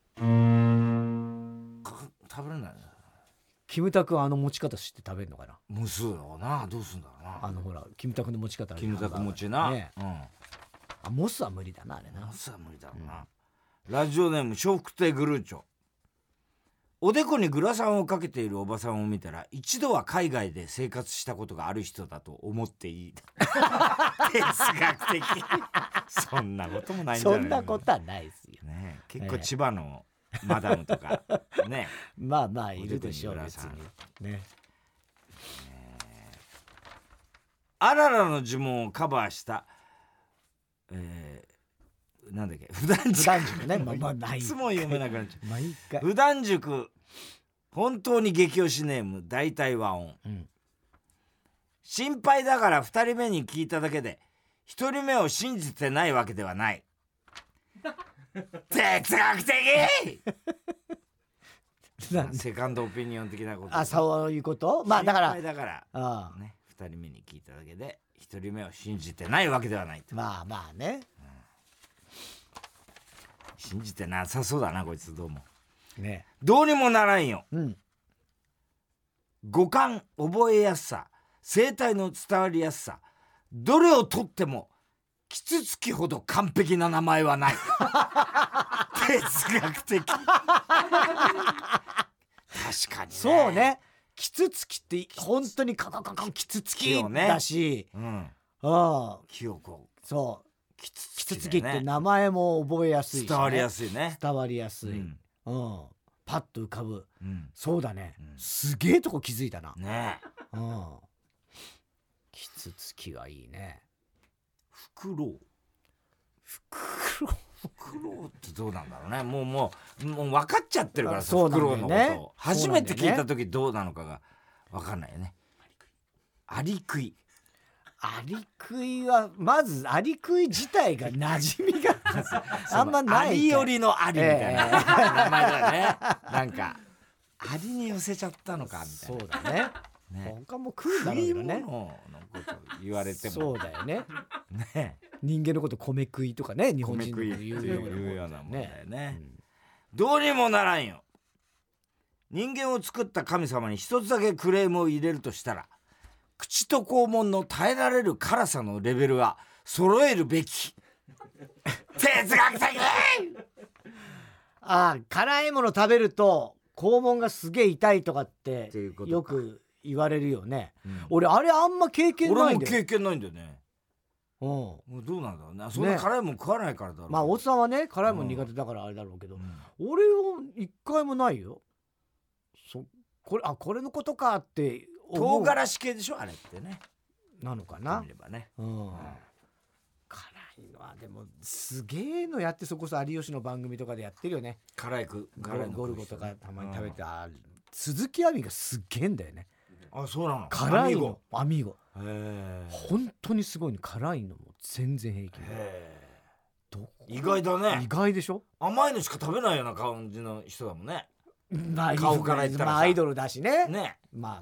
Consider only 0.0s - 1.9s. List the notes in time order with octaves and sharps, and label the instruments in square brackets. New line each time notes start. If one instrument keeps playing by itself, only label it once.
[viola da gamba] A#2